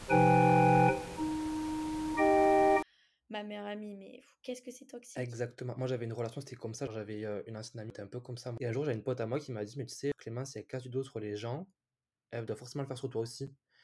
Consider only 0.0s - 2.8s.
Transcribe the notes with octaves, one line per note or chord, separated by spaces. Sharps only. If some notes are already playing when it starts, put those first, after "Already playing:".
C3 F3 D#4 B4 G5 G#5
D#4
D#4 G4 D#5 G5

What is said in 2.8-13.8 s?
ma meilleure amie, mais qu'est-ce que c'est toxique. Exactement. Moi, j'avais une relation, c'était comme ça. J'avais une ancienne amie, un peu comme ça. Et un jour, j'avais une pote à moi qui m'a dit, mais tu sais, Clément, elle casse du dos sur les gens, elle doit forcément le faire sur toi aussi.